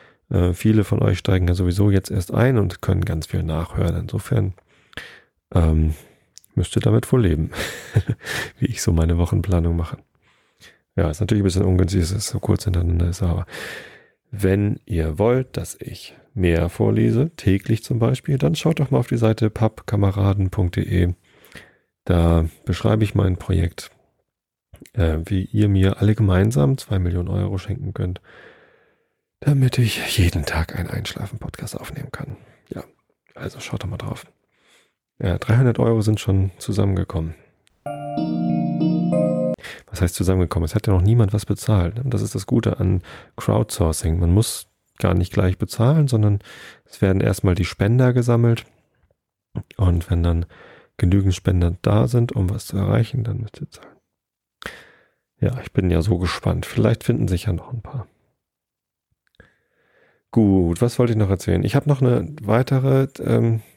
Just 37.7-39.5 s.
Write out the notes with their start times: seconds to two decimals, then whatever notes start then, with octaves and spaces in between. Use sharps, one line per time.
37.86 D3 D5 F5
38.17 F3 A#3 D#4
38.49 D3
38.80 F3 A#3 D#4
39.12 D3 C5 D#5